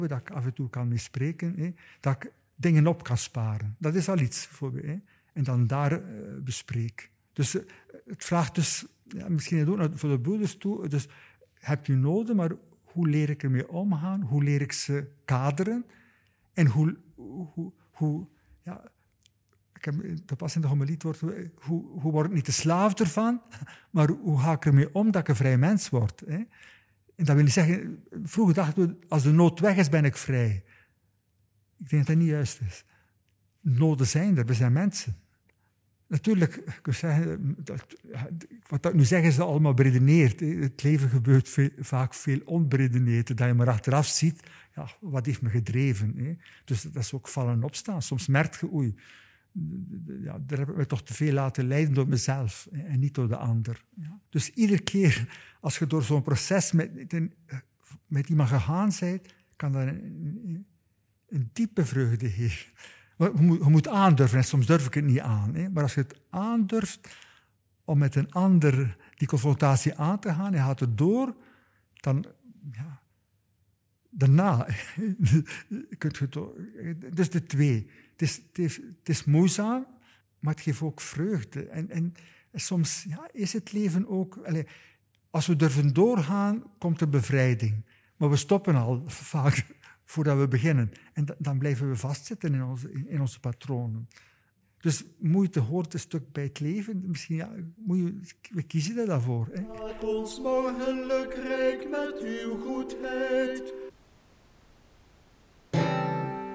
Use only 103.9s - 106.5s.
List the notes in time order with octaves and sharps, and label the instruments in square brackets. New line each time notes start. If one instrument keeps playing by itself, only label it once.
[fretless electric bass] C#3 E3 [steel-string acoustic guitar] G3 C4 A4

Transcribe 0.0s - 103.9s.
waar ik af en toe kan mee spreken, hè? dat dingen op kan sparen. Dat is al iets voor mij. En dan daar uh, bespreek. Dus uh, het vraagt dus, misschien ook voor de broeders toe, dus heb je nodig, maar hoe leer ik ermee omgaan? Hoe leer ik ze kaderen? En hoe, hoe, hoe ja, ik heb de pas in de homilie hoe, hoe word ik niet de slaaf ervan, maar hoe ga ik ermee om dat ik een vrij mens word? Hè? En dat wil niet zeggen, vroeger dachten we, als de nood weg is, ben ik vrij. Ik denk dat dat niet juist is. Noden zijn er, we zijn mensen. Natuurlijk, ik zeggen, dat, wat ik nu zeg is dat allemaal beredeneerd. Het leven gebeurt vaak veel onberedeneerd. Dat je maar achteraf ziet, ja, wat heeft me gedreven. Hè? Dus dat is ook vallen en opstaan. Soms merk je, oei, ja, daar heb ik me toch te veel laten leiden door mezelf en niet door de ander. Ja. Dus iedere keer als je door zo'n proces met, met iemand gegaan bent, kan dat een diepe vreugde geven. Je moet, aandurven en soms durf ik het niet aan. Hè. Maar als je het aandurft om met een ander die confrontatie aan te gaan, je gaat er door, dan, ja, daarna kunt je dus de twee. Het is, het, is, het moeizaam, maar het geeft ook vreugde. En, en soms ja, is het leven ook... Allez, als we durven doorgaan, komt er bevrijding. Maar we stoppen al vaak voordat we beginnen. En dan blijven we vastzitten in onze, in onze patronen. Dus moeite hoort een stuk bij het leven. Misschien moet je, we kiezen er daarvoor. Hè. Maak ons mogelijk rijk met uw goedheid